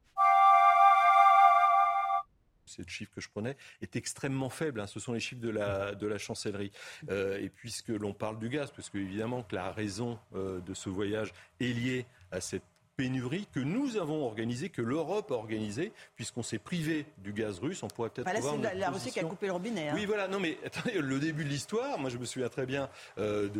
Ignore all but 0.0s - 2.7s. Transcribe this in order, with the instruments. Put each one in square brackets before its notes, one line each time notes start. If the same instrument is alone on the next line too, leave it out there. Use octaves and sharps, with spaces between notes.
[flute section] F5 G5 D6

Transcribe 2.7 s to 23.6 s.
c'est le chiffre que je prenais, est extrêmement faible. hein. Ce sont les chiffres de la, de la chancellerie. Euh, et puisque l'on parle du gaz, parce que évidemment que la raison euh, de ce voyage est liée à cette pénurie que nous avons organisée, que l'Europe a organisée, puisqu'on s'est privé du gaz russe, on pourrait peut-être Bah là, c'est la, la Russie qui a coupé le robinet. hein. Oui, voilà. Non, mais attendez, le début de l'histoire, moi je me souviens très bien euh, de